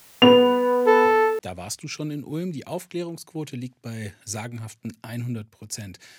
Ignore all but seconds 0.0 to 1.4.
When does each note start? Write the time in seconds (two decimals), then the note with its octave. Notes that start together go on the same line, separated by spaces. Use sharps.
0.22 B3 F7
0.86 A4